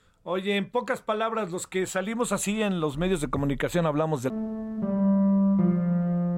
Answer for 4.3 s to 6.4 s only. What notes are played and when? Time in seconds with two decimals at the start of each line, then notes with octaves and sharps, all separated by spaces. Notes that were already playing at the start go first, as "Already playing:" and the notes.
Already playing: A3
4.82 G3
5.59 F3